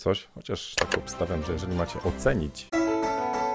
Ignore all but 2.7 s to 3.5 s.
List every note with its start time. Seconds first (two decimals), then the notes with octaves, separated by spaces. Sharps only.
2.73 C#4 E4 E5
2.87 A4
3.03 A3 C#4 A4
3.18 B3
3.33 A3 C#4 A4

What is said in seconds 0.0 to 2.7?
coś, chociaż tak obstawiam, że jeżeli macie ocenić